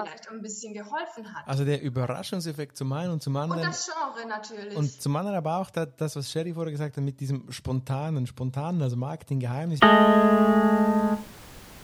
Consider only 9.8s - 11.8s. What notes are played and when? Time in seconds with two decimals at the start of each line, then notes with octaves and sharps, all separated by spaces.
9.82 G#3 A3 D#5